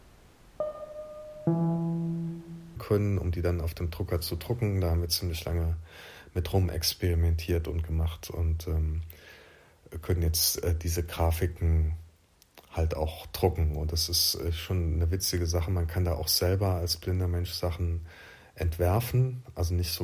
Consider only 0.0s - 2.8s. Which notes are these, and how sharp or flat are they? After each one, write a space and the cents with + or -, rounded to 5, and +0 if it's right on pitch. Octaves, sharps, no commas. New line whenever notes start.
D#5 -40
E3 +20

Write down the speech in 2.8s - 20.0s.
können, um die dann auf dem Drucker zu drucken. Da haben wir ziemlich lange mit rum experimentiert und gemacht und ähm, können jetzt äh, diese Grafiken halt auch drucken. Und das ist äh, schon eine witzige Sache. Man kann da auch selber als blinder Mensch Sachen entwerfen, also nicht so